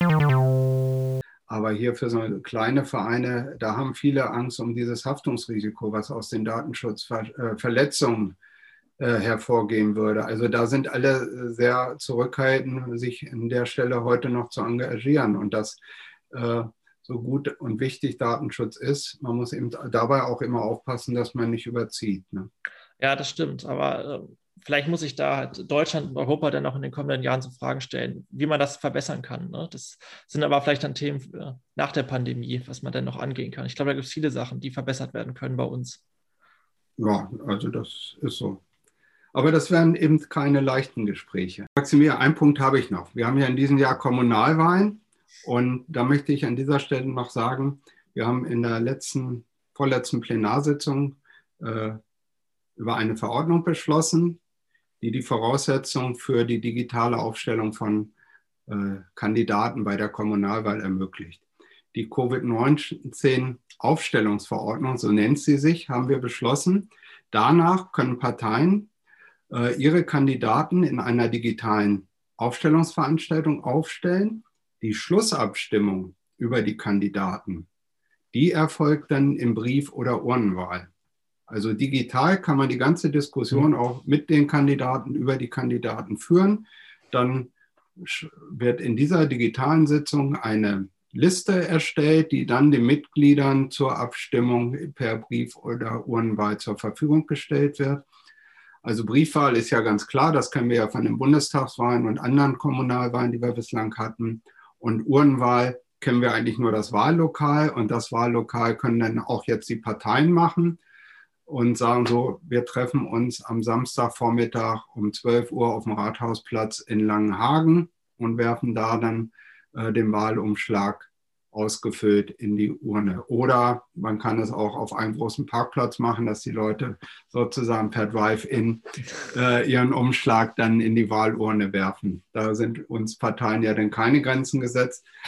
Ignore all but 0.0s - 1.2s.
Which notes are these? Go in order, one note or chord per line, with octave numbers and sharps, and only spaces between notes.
F3
D#3
D3
C3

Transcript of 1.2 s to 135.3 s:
Aber hier für so kleine Vereine, da haben viele Angst um dieses Haftungsrisiko, was aus den Datenschutzverletzungen äh, hervorgehen würde. Also da sind alle sehr zurückhaltend, sich an der Stelle heute noch zu engagieren. Und das äh, so gut und wichtig Datenschutz ist, man muss eben dabei auch immer aufpassen, dass man nicht überzieht. Ne? Ja, das stimmt. Aber äh, vielleicht muss ich da halt Deutschland und Europa dann auch in den kommenden Jahren so Fragen stellen, wie man das verbessern kann. Ne? Das sind aber vielleicht dann Themen nach der Pandemie, was man dann noch angehen kann. Ich glaube, da gibt es viele Sachen, die verbessert werden können bei uns. Ja, also das ist so. Aber das wären eben keine leichten Gespräche. Maximilian, einen Punkt habe ich noch. Wir haben ja in diesem Jahr Kommunalwahlen und da möchte ich an dieser Stelle noch sagen, wir haben in der letzten, vorletzten Plenarsitzung äh, über eine Verordnung beschlossen, die die Voraussetzung für die digitale Aufstellung von äh, Kandidaten bei der Kommunalwahl ermöglicht. Die Covid-19-Aufstellungsverordnung, so nennt sie sich, haben wir beschlossen. Danach können Parteien äh, ihre Kandidaten in einer digitalen Aufstellungsveranstaltung aufstellen. Die Schlussabstimmung über die Kandidaten, die erfolgt dann im Brief- oder Urnenwahl. Also digital kann man die ganze Diskussion mhm. auch mit den Kandidaten über die Kandidaten führen. Dann wird in dieser digitalen Sitzung eine Liste erstellt, die dann den Mitgliedern zur Abstimmung per Brief oder Urnenwahl zur Verfügung gestellt wird. Also Briefwahl ist ja ganz klar, das kennen wir ja von den Bundestagswahlen und anderen Kommunalwahlen, die wir bislang hatten. Und Urnenwahl kennen wir eigentlich nur das Wahllokal und das Wahllokal können dann auch jetzt die Parteien machen und sagen so, wir treffen uns am Samstagvormittag um 12 Uhr auf dem Rathausplatz in Langenhagen und werfen da dann äh, den Wahlumschlag ausgefüllt in die Urne. Oder man kann es auch auf einem großen Parkplatz machen, dass die Leute sozusagen per Drive-In äh, ihren Umschlag dann in die Wahlurne werfen. Da sind uns Parteien ja dann keine Grenzen gesetzt.